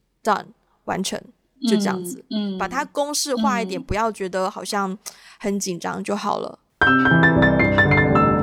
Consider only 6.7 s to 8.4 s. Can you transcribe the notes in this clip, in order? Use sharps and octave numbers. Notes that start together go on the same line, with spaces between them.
G6
C3 E6
G6
E3
A6
C2
A6
G2 C7
A6
D3
C7
A6
A1
E6